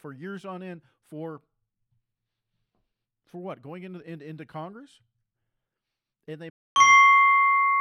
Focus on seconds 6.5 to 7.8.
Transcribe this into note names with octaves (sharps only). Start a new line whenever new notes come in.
C#6 C7